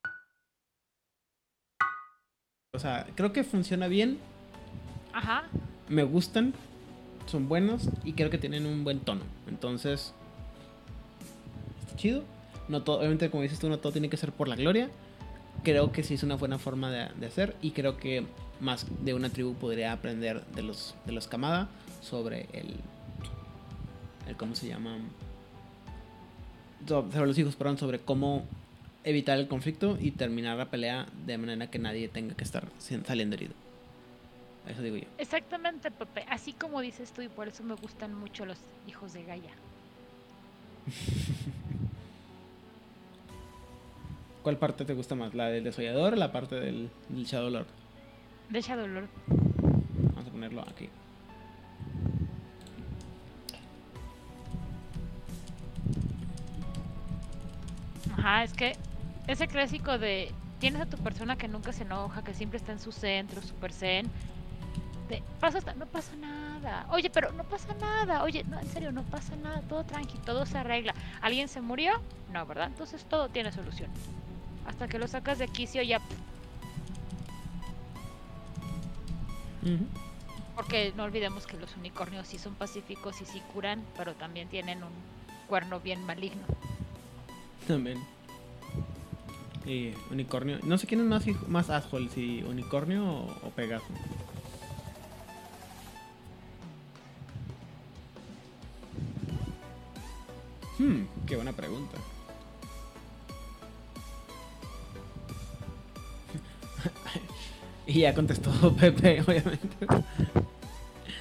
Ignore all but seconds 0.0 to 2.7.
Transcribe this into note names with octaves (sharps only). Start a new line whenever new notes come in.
F#6
C#6 D#6 F#6 B6